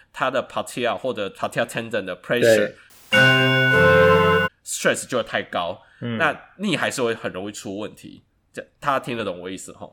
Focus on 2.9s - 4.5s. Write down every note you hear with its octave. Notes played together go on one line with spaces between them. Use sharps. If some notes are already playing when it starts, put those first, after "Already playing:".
C3 C5 F#6 C#7 F7
F#2 E3 A4 C5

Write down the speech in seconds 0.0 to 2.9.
他的 patella 或者 patella tendon 的 pressure